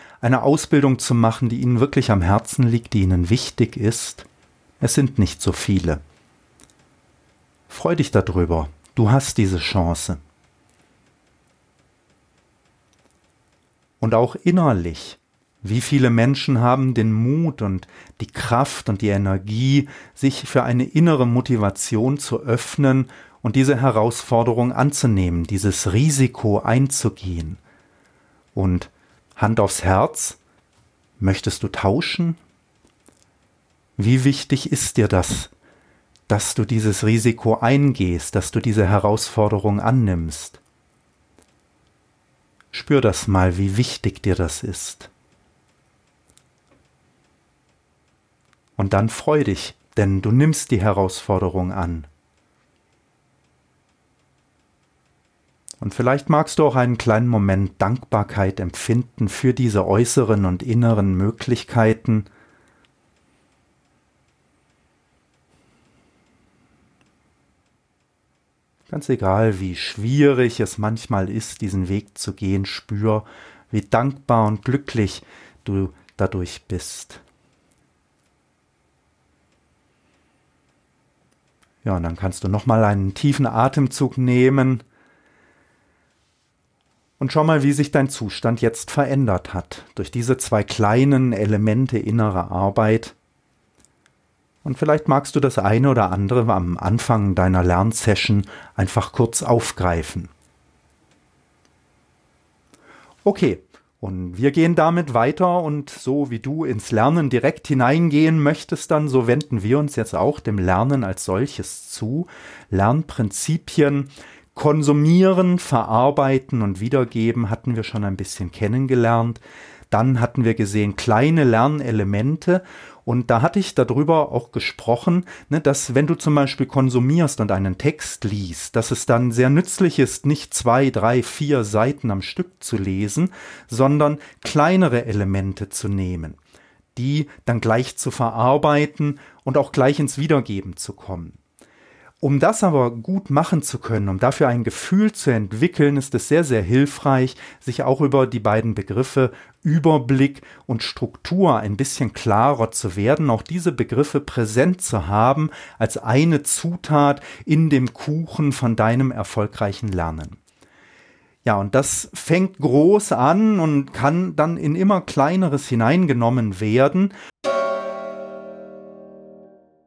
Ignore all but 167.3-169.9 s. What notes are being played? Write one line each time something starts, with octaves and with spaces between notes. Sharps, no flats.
D#2 G3 A#4 C#5 E5 G5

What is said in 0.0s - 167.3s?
eine Ausbildung zu machen, die ihnen wirklich am Herzen liegt, die ihnen wichtig ist. Es sind nicht so viele. Freu dich darüber, du hast diese Chance. Und auch innerlich. Wie viele Menschen haben den Mut und die Kraft und die Energie, sich für eine innere Motivation zu öffnen und diese Herausforderung anzunehmen, dieses Risiko einzugehen. Und Hand aufs Herz, möchtest du tauschen? Wie wichtig ist dir das, dass du dieses Risiko eingehst, dass du diese Herausforderung annimmst. Spür das mal, wie wichtig dir das ist. Und dann freu dich, denn du nimmst die Herausforderung an. Und vielleicht magst du auch einen kleinen Moment Dankbarkeit empfinden für diese äußeren und inneren Möglichkeiten, Ganz egal, wie schwierig es manchmal ist, diesen Weg zu gehen, spür, wie dankbar und glücklich du dadurch bist. Ja, und dann kannst du nochmal einen tiefen Atemzug nehmen und schau mal, wie sich dein Zustand jetzt verändert hat durch diese zwei kleinen Elemente innerer Arbeit, und vielleicht magst du das eine oder andere am Anfang deiner Lernsession einfach kurz aufgreifen. Okay, und wir gehen damit weiter und so wie du ins Lernen direkt hineingehen möchtest, dann so wenden wir uns jetzt auch dem Lernen als solches zu. Lernprinzipien konsumieren, verarbeiten und wiedergeben hatten wir schon ein bisschen kennengelernt. Dann hatten wir gesehen kleine Lernelemente und da hatte ich darüber auch gesprochen, ne, dass wenn du zum Beispiel konsumierst und einen Text liest, dass es dann sehr nützlich ist, nicht zwei, drei, vier Seiten am Stück zu lesen, sondern kleinere Elemente zu nehmen, die dann gleich zu verarbeiten und auch gleich ins Wiedergeben zu kommen. Um das aber gut machen zu können, um dafür ein Gefühl zu entwickeln, ist es sehr, sehr hilfreich, sich auch über die beiden Begriffe Überblick und Struktur ein bisschen klarer zu werden, auch diese Begriffe präsent zu haben als eine Zutat in dem Kuchen von deinem erfolgreichen Lernen. Ja, und das fängt groß an und kann dann in immer kleineres hineingenommen werden.